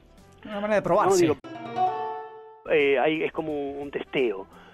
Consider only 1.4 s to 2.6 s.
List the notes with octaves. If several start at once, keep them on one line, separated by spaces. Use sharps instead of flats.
E4
A#3
A#3
F#4
A4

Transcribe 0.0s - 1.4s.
Una manera de probarse.